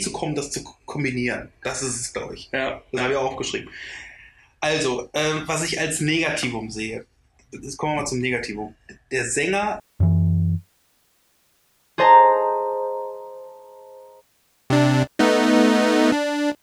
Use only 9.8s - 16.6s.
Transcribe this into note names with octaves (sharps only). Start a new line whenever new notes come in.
F#2 E3
G#4 C5 D#5 A5 A#5
C3 D4
A3 B3 D#4
D4